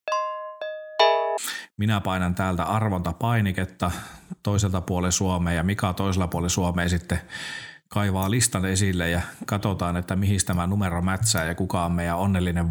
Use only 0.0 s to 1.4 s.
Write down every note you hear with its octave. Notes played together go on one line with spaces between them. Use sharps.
D#5 C6
D#5
G#4 A#4 D#5 E5 G#5 B5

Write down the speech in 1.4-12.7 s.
minä painan täältä arvontapainiketta toiselta puolella Suomea ja Mika toisella puolella Suomea sitten kaivaa listan esille ja katsotaan, että mihin tämä numero mätsää ja kuka on meidän onnellinen